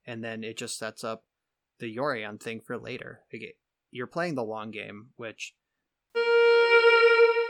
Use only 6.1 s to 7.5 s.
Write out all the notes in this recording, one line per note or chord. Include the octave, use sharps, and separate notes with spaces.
A#4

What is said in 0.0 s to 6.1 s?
and then it just sets up the Yorion thing for later. You're playing the long game, which